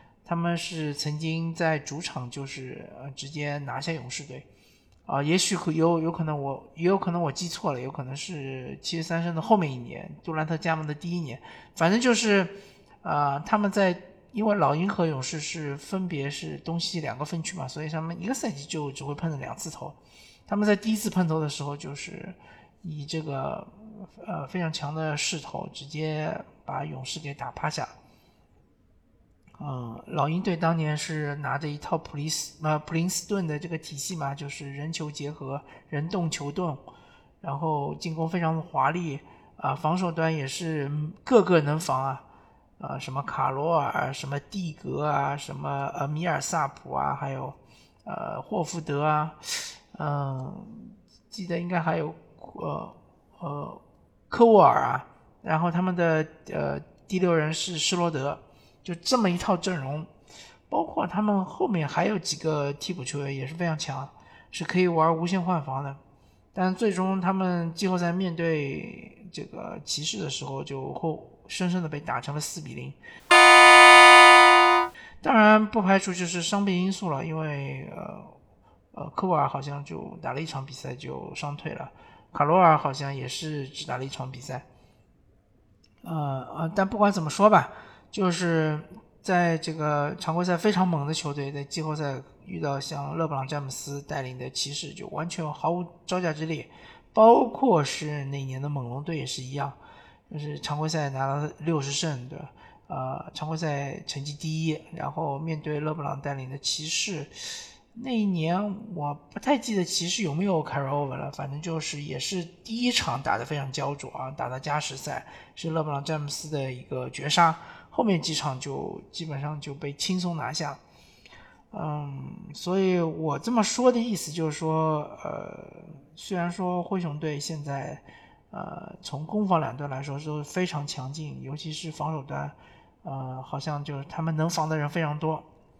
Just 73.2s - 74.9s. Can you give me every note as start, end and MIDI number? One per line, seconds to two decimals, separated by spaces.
73.32 74.83 65
73.32 74.83 75
73.32 74.83 78
73.32 74.83 82
73.32 74.83 83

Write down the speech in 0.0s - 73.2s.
他们是曾经在主场就是呃直接拿下勇士队。啊，也许有有可能我也有可能我记错了，有可能是七十三胜的后面一年，杜兰特加盟的第一年，反正就是，啊，他们在因为老鹰和勇士是分别是东西两个分区嘛，所以他们一个赛季就只会碰两次头，他们在第一次碰头的时候就是以这个呃非常强的势头直接把勇士给打趴下。嗯，老鹰队当年是拿着一套普利斯呃普林斯顿的这个体系嘛，就是人球结合、人动球动，然后进攻非常的华丽啊，防守端也是个个能防啊，啊什么卡罗尔、什么蒂格啊、什么呃米尔萨普啊，还有呃霍福德啊，嗯，记得应该还有呃呃科沃尔啊，然后他们的呃第六人是施罗德。就这么一套阵容，包括他们后面还有几个替补球员也是非常强，是可以玩无限换防的。但最终他们季后赛面对这个骑士的时候，就后深深的被打成了四比零。